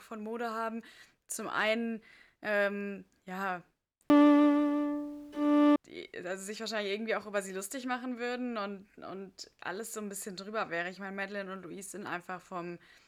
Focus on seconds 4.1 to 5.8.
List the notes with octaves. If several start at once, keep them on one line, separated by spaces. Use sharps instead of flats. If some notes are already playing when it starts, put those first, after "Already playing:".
Already playing: D4
D4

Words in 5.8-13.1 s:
also sich wahrscheinlich irgendwie auch über sie lustig machen würden und, und alles so ein bisschen drüber wäre. Ich meine, Madeline und Louise sind einfach vom,